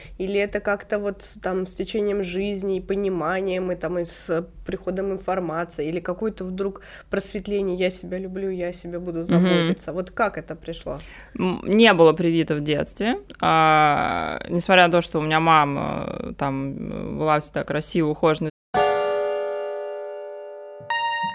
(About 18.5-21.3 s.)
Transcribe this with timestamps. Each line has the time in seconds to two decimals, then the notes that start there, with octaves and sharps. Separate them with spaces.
18.74 B3 D4 G#4 F5 F#5
20.90 A#5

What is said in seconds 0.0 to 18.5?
Или это как-то вот там с течением жизни и пониманием, и там и с приходом информации, или какое-то вдруг просветление, я себя люблю, я о себе буду заботиться. Вот как это пришло? М, Не было привито в детстве. А, несмотря на то, что у меня мама э, там э, была всегда красивой, ухоженной